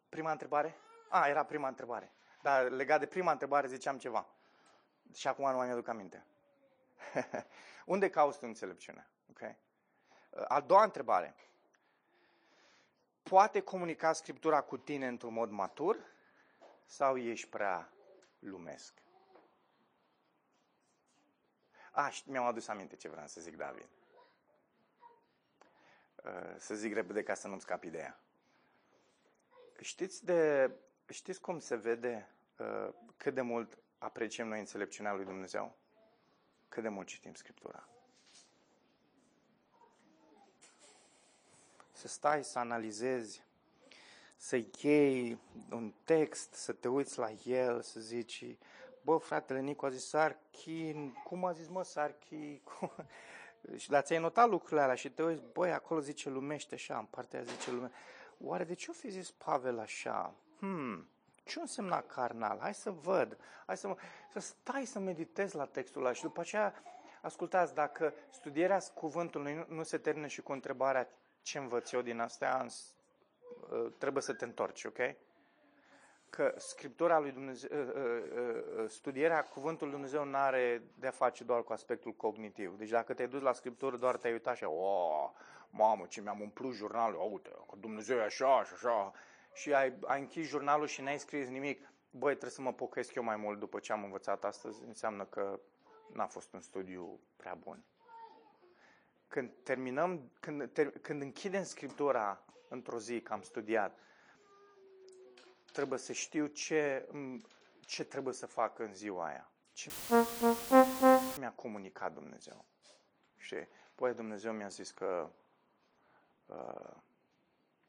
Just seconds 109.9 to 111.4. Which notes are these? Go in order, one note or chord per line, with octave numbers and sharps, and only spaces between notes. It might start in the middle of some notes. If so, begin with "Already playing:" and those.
A#3
A#3
C4
C4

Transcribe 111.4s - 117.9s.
mi-a comunicat Dumnezeu. Și păi Dumnezeu mi-a zis că uh,